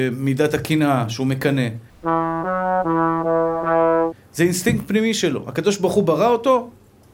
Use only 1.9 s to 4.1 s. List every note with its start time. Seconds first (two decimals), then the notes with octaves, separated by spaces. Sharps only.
2.04 E3
2.43 F#3
2.83 E3
3.23 E3
3.63 E3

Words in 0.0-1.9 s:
מידת הקנאה, שהוא מקנא.